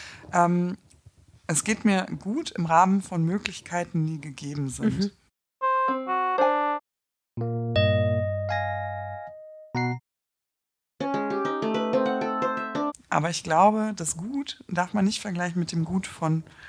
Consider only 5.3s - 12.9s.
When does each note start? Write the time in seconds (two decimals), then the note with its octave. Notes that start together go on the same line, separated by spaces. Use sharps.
5.62 C5
5.88 C4
6.07 F#4
6.38 D4 C5 G#5
7.37 A#2 A#3
7.76 G2 D#5
8.49 F5 G#5 A#6
9.75 B2 F#5 A#5 C7
11.00 C#4
11.14 G#3
11.30 G4
11.45 D#4
11.62 A3
11.74 B4
11.93 C4
12.06 F#5
12.21 A4
12.42 C5
12.57 E5
12.75 D4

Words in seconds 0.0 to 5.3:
Ähm, es geht mir gut im Rahmen von Möglichkeiten, die gegeben sind.